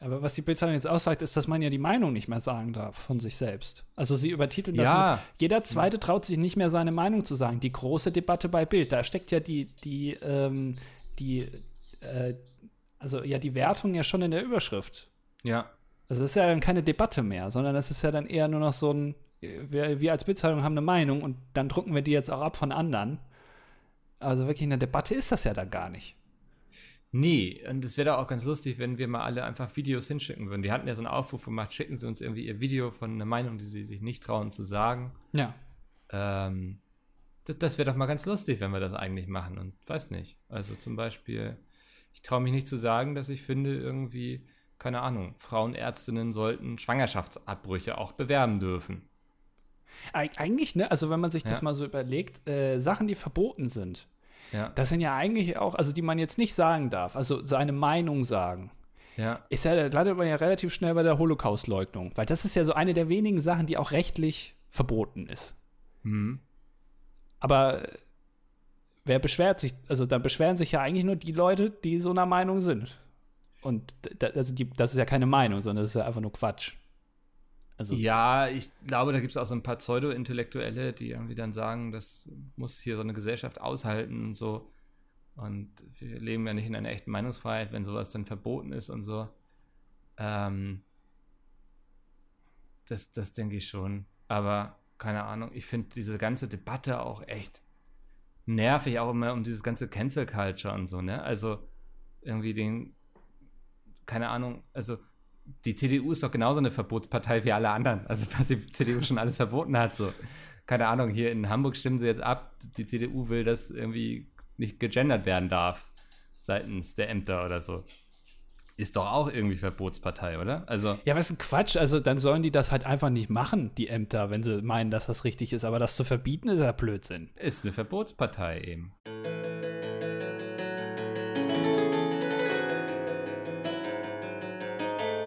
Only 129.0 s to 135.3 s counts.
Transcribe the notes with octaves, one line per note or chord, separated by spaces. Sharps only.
A2
E3
E3
E3
A2
E3
F#3
F#3
F#3
A2
A2
F#3
C#3 C#4
E4
E2
A4
E2 G#4
E2 A4
F#3
B4
E2 A4
B4
G#2 F#4 G#4
E3
G#2
E3
G#2
E3
F#3 E4
G#2
G#2
F#3
F#3
G#2
G#2 D#4
G#2 A3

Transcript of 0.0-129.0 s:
Aber was die Bildzeitung jetzt aussagt, ist, dass man ja die Meinung nicht mehr sagen darf von sich selbst. Also sie übertiteln das. Ja. Mit, jeder Zweite traut sich nicht mehr seine Meinung zu sagen. Die große Debatte bei Bild, da steckt ja die, die, ähm, die, äh, also ja, die Wertung ja schon in der Überschrift. Ja. Also es ist ja dann keine Debatte mehr, sondern es ist ja dann eher nur noch so ein, wir, wir als Bildzeitung haben eine Meinung und dann drucken wir die jetzt auch ab von anderen. Also wirklich eine Debatte ist das ja dann gar nicht. Nee, und es wäre doch auch ganz lustig, wenn wir mal alle einfach Videos hinschicken würden. Die hatten ja so einen Aufruf gemacht, schicken sie uns irgendwie ihr Video von einer Meinung, die sie sich nicht trauen zu sagen. Ja. Ähm, das, das wäre doch mal ganz lustig, wenn wir das eigentlich machen. Und weiß nicht. Also zum Beispiel, ich traue mich nicht zu sagen, dass ich finde, irgendwie, keine Ahnung, Frauenärztinnen sollten Schwangerschaftsabbrüche auch bewerben dürfen. Eig eigentlich, ne? Also wenn man sich das ja. mal so überlegt, äh, Sachen, die verboten sind, ja. Das sind ja eigentlich auch, also die man jetzt nicht sagen darf, also seine Meinung sagen. Ja. Ist ja, landet man ja relativ schnell bei der Holocaust-Leugnung, weil das ist ja so eine der wenigen Sachen, die auch rechtlich verboten ist. Mhm. Aber wer beschwert sich, also da beschweren sich ja eigentlich nur die Leute, die so einer Meinung sind. Und also die, das ist ja keine Meinung, sondern das ist ja einfach nur Quatsch. Also ja, ich glaube, da gibt es auch so ein paar Pseudo-Intellektuelle, die irgendwie dann sagen, das muss hier so eine Gesellschaft aushalten und so. Und wir leben ja nicht in einer echten Meinungsfreiheit, wenn sowas dann verboten ist und so. Ähm, das, das denke ich schon. Aber keine Ahnung, ich finde diese ganze Debatte auch echt nervig, auch immer um dieses ganze Cancel Culture und so, ne? Also irgendwie den, keine Ahnung, also die CDU ist doch genauso eine Verbotspartei wie alle anderen. Also was die CDU schon alles verboten hat. So. Keine Ahnung, hier in Hamburg stimmen sie jetzt ab, die CDU will, dass irgendwie nicht gegendert werden darf seitens der Ämter oder so. Ist doch auch irgendwie Verbotspartei, oder? Also ja, was ein Quatsch. Also dann sollen die das halt einfach nicht machen, die Ämter, wenn sie meinen, dass das richtig ist. Aber das zu verbieten ist ja Blödsinn. Ist eine Verbotspartei eben.